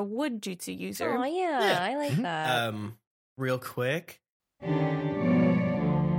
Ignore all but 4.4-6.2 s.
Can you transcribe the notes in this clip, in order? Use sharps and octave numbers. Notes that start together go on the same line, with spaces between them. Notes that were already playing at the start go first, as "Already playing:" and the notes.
D3 D#3 C#4 D4 G4
G#2 B2 F3 G3 C#5 D5
D2 D3 F3